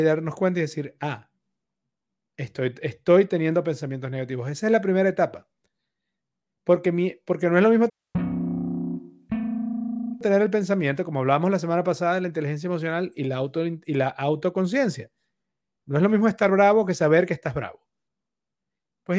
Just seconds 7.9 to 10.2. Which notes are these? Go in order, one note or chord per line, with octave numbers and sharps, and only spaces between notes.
F3 B3 C#4
A3 B3